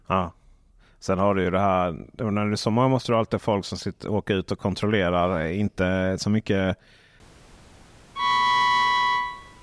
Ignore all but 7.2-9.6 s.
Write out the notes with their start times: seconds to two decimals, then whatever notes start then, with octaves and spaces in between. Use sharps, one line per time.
8.19 B5 C#6